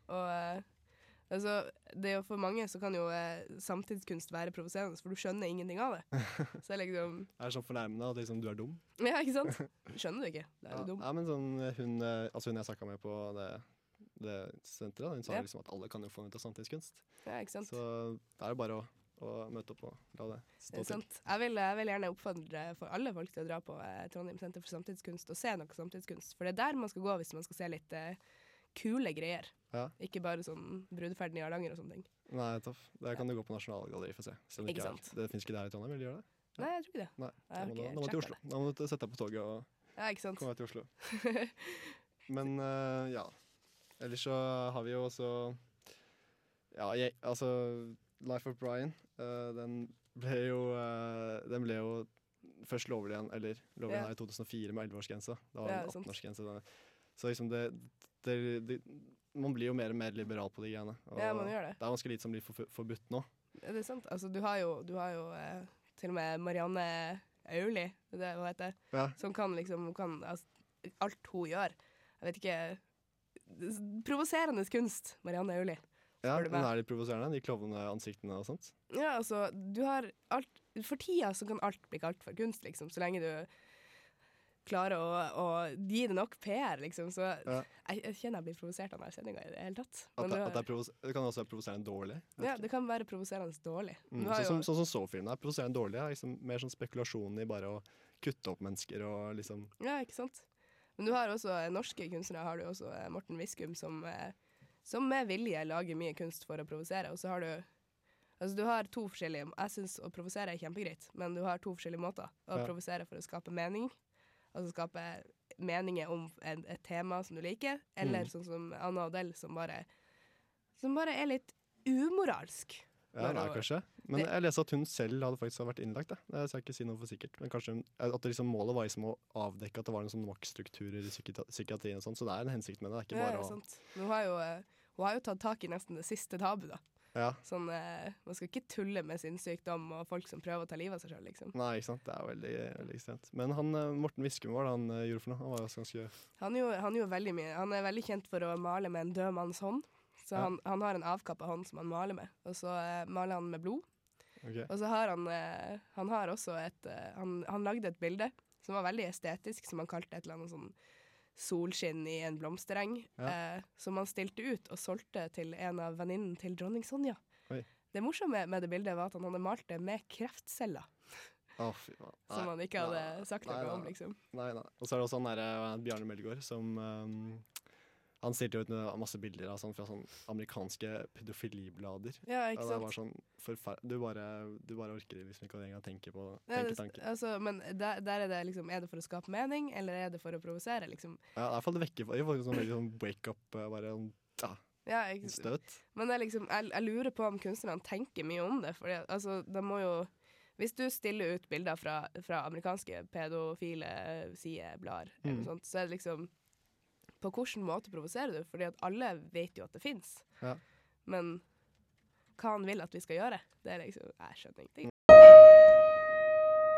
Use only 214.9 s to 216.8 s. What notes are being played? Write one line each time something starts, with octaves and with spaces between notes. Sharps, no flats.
D#5